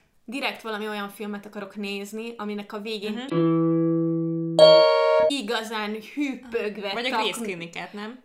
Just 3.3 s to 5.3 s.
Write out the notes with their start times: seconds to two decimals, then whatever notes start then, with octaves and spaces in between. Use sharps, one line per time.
3.32 E3
4.59 A#4 C#5 D#5